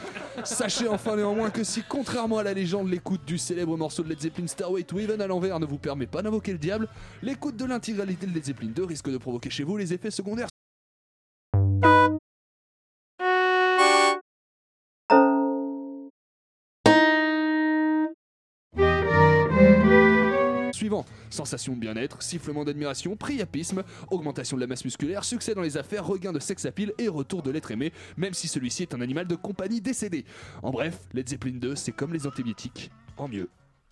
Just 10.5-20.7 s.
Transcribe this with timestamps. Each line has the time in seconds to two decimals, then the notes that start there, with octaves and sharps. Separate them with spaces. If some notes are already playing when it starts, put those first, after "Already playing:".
11.54 G2
11.83 D#4 B4 D#5
13.22 F#4
13.78 D4 G4 C#6
15.10 C#4 A4 C5 E5 A5 A#5
16.86 D#4
18.77 E2 G4 D#5
19.06 F#2 D#3 A#4 D5
19.51 E2 G3 G#3 C5
19.85 A3 G4 B4
20.33 B3 C#5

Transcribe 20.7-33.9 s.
suivants sensation de bien-être, sifflement d'admiration, priapisme, augmentation de la masse musculaire, succès dans les affaires, regain de sex appeal et retour de l'être aimé, même si celui-ci est un animal de compagnie décédé. En bref, Led Zeppelin 2, c'est comme les antibiotiques, en mieux.